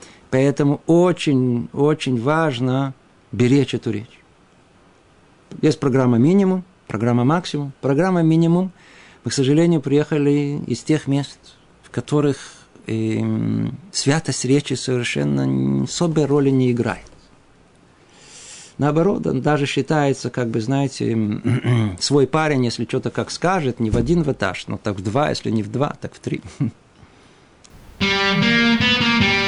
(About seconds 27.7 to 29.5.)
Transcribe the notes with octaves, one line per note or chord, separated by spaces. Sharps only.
G3
A#3
B3
A#3
G3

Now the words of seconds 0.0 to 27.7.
Поэтому очень, очень важно беречь эту речь. Есть программа минимум, программа максимум. Программа минимум, мы, к сожалению, приехали из тех мест, в которых э, святость речи совершенно особой роли не играет. Наоборот, он даже считается, как бы, знаете, свой парень, если что-то как скажет, не в один в этаж, но так в два, если не в два, так в три.